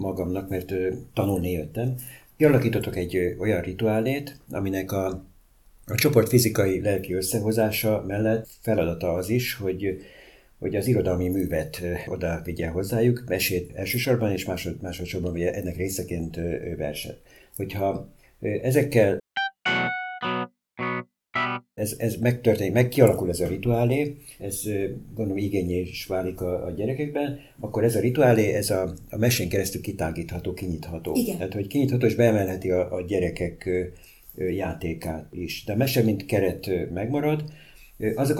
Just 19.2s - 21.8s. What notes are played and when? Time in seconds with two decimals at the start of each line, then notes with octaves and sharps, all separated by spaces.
19.37 G5
19.66 E2 B2 F#3 A3 F#5
20.23 B2 F#3 B3
20.79 B2 F#3 B3
21.35 B2 G3 B3 E5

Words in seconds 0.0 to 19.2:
magamnak, mert tanulni jöttem, kialakítottak egy olyan rituálét, aminek a, a csoport fizikai lelki összehozása mellett feladata az is, hogy hogy az irodalmi művet oda vigye hozzájuk, mesét elsősorban, és másod, másodszorban ugye ennek részeként verset. Hogyha ezekkel,